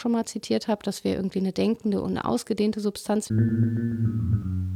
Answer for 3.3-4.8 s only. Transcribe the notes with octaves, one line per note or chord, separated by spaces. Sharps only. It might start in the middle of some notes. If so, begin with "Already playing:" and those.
Already playing: A2
A#2
A2
A#2
A#2
A2
G2
F2
G2
F#2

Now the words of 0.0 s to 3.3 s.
schon mal zitiert habe, dass wir irgendwie eine denkende und eine ausgedehnte Substanz